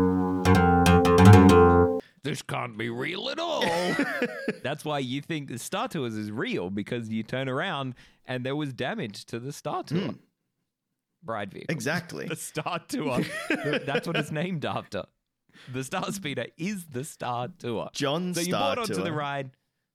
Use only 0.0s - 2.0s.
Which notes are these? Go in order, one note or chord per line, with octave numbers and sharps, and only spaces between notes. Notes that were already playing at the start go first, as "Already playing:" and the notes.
Already playing: F#2
F#2
F2
F2
F2
F#2
G#2
F#2
F2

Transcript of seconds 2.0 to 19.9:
This can't be real at all. That's why you think the Star Tours is real because you turn around and there was damage to the Star Tour hmm. ride vehicle. Exactly. The Star Tour. That's what it's named after. The Star Speeder is the Star Tour. John So you Star board onto Tour. the ride